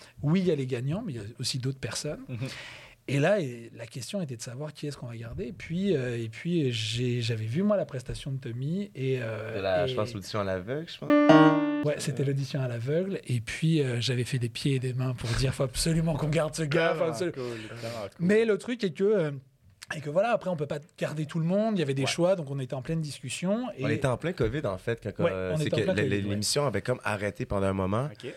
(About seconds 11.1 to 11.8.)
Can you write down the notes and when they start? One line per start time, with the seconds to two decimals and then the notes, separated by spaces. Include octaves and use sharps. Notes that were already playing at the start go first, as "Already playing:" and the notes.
Already playing: D4
11.29 D#3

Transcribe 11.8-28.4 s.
Ouais, c'était l'audition à l'aveugle. Et puis, euh, j'avais fait des pieds et des mains pour dire faut absolument qu'on garde ce gars. cool, cool. Mais le truc est que, euh, et que voilà, après, on peut pas garder tout le monde. Il y avait des Ouais. choix, donc on était en pleine discussion. Et On était en plein COVID, en fait. Quand, Ouais, euh, on c'est que l'émission avait comme arrêté pendant un moment.